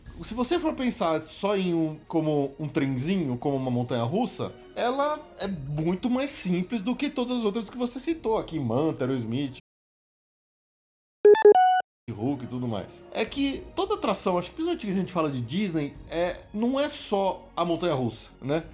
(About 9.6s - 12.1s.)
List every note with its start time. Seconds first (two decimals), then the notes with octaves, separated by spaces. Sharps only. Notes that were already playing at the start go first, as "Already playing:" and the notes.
11.25 G#4
11.35 A5
11.45 G#4
11.55 F#5